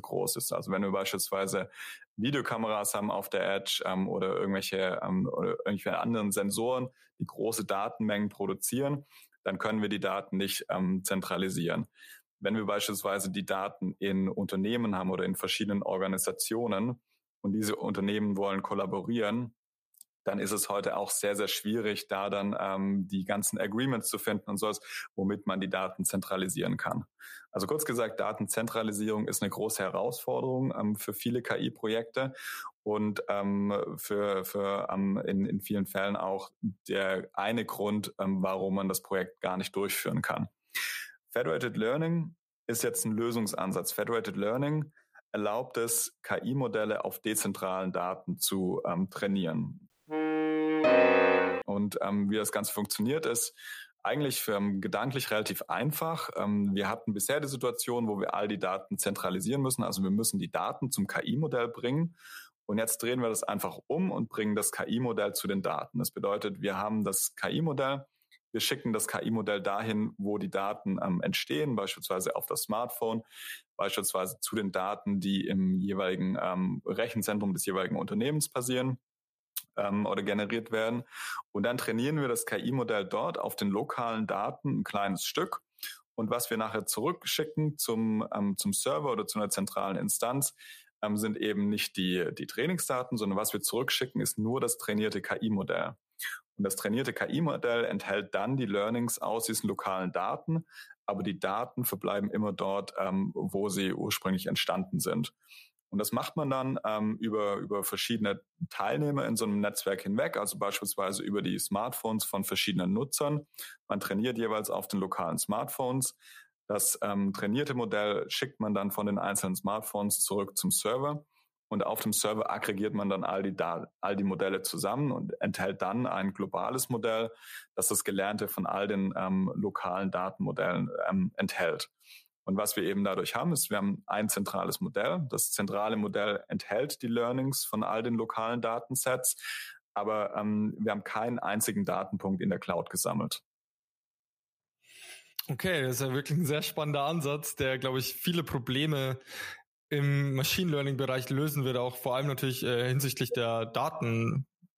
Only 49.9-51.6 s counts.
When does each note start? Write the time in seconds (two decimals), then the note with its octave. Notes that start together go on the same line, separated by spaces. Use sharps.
50.10 D#3
50.84 F#2 C4 B4 D#5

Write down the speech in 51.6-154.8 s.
Und ähm, wie das Ganze funktioniert, ist eigentlich für, ähm, gedanklich relativ einfach. Ähm, wir hatten bisher die Situation, wo wir all die Daten zentralisieren müssen. Also wir müssen die Daten zum KI-Modell bringen. Und jetzt drehen wir das einfach um und bringen das KI-Modell zu den Daten. Das bedeutet, wir haben das KI-Modell, wir schicken das KI-Modell dahin, wo die Daten ähm, entstehen, beispielsweise auf das Smartphone, beispielsweise zu den Daten, die im jeweiligen ähm, Rechenzentrum des jeweiligen Unternehmens passieren ähm, oder generiert werden. Und dann trainieren wir das KI-Modell dort auf den lokalen Daten ein kleines Stück. Und was wir nachher zurückschicken zum, ähm, zum Server oder zu einer zentralen Instanz, ähm, sind eben nicht die, die Trainingsdaten, sondern was wir zurückschicken, ist nur das trainierte KI-Modell. Und das trainierte KI-Modell enthält dann die Learnings aus diesen lokalen Daten, aber die Daten verbleiben immer dort, ähm, wo sie ursprünglich entstanden sind. Und das macht man dann ähm, über, über verschiedene Teilnehmer in so einem Netzwerk hinweg, also beispielsweise über die Smartphones von verschiedenen Nutzern. Man trainiert jeweils auf den lokalen Smartphones. Das ähm, trainierte Modell schickt man dann von den einzelnen Smartphones zurück zum Server. Und auf dem Server aggregiert man dann all die, all die Modelle zusammen und enthält dann ein globales Modell, das das Gelernte von all den ähm, lokalen Datenmodellen ähm, enthält. Und was wir eben dadurch haben, ist, wir haben ein zentrales Modell. Das zentrale Modell enthält die Learnings von all den lokalen Datensets, aber ähm, wir haben keinen einzigen Datenpunkt in der Cloud gesammelt. Okay, das ist ja wirklich ein sehr spannender Ansatz, der, glaube ich, viele Probleme im Machine Learning Bereich lösen wird, auch vor allem natürlich äh, hinsichtlich der Daten